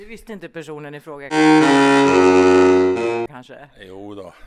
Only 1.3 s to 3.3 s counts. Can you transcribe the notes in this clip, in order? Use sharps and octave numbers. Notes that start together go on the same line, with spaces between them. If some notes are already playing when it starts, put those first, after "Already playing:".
Already playing: D#3
C#3
F#2
A#2